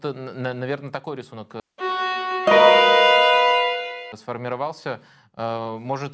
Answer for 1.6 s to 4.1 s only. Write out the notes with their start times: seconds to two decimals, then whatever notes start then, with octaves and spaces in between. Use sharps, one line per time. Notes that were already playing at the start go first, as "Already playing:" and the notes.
1.79 F#4
2.47 A#4 B4 D#5 F5